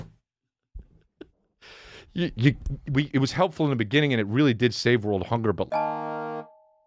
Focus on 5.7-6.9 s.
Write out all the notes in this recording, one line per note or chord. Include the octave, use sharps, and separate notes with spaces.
D#3 A#3 D#5 G#5 A5